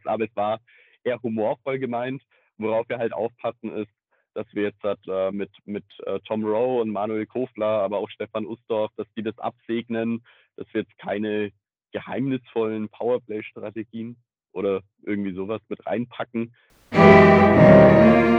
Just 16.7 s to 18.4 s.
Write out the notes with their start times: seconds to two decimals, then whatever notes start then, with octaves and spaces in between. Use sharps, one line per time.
16.93 F#2 E3 G#3 B3 G4 E5
17.51 E2 B2 D#3 G3 C4 C#5
17.96 A#3 F4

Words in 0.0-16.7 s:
Aber es war eher humorvoll gemeint, worauf wir halt aufpassen ist, dass wir jetzt halt, äh, mit, mit äh, Tom Rowe und Manuel Kofler, aber auch Stefan Ustorf, dass die das absegnen, dass wir jetzt keine geheimnisvollen Powerplay-Strategien oder irgendwie sowas mit reinpacken.